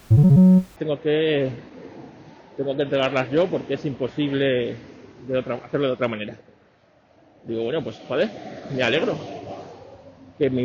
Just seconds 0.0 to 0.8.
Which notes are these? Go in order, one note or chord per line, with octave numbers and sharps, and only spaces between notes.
A2
D3
F#3
C#3
F#3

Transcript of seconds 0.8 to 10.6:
tengo que tengo que entregarlas yo porque es imposible de otra, hacerlo de otra manera. Digo, bueno, pues joder, me alegro que mi